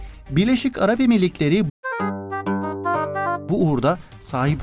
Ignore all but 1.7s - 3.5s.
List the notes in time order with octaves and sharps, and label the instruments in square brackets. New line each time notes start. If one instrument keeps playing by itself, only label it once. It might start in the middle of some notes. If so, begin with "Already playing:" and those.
[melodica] C5
A#4
[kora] G2 [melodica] G#4
[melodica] G4
[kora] G2
[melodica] D#4
F4
[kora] D3 [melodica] D#4
[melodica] G4
F4